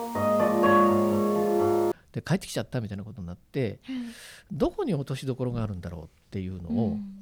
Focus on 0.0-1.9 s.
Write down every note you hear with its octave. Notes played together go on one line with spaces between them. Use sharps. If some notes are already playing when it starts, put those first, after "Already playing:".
Already playing: A#3
G#2 D#5
F3 D5
G#2 C#5
G#2
G#2
F3
G#2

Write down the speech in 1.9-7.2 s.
で帰ってきちゃったみたいなことになってどこに落としどころがあるんだろうっていうのを、うん。